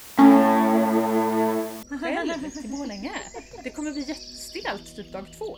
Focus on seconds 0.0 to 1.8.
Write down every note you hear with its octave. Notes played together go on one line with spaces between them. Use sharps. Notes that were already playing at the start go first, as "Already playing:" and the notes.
A2 C#4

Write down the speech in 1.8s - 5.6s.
själv till Borlänge? Det kommer bli jättestelt typ dag två.